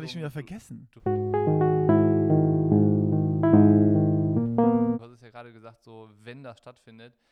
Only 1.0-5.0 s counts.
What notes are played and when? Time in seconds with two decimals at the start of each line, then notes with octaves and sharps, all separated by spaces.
1.06 G#2 F#4
1.34 G#4
1.47 D#3
1.61 F#4
1.89 G#2 E4
2.30 D#3
2.71 G#2
3.12 D#3
3.43 E4
3.53 G#2 D#4
3.95 D#3
4.36 A#2 A#3
4.58 A#3
4.64 B3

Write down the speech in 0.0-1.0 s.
hatte ich schon wieder vergessen. Du,